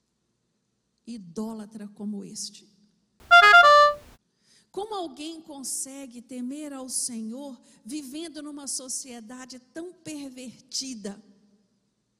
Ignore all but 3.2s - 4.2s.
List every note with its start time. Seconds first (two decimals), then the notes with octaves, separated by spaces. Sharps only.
3.32 F5
3.42 G#4
3.53 F5
3.64 D5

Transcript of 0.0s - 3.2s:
idólatra como este?